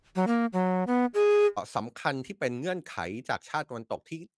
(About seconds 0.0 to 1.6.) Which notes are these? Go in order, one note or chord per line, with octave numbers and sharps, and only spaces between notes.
F#3
A#3
F#3
B3
G#4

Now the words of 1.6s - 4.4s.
สำคัญที่เป็นเงื่อนไขจากชาติตะวันตกที่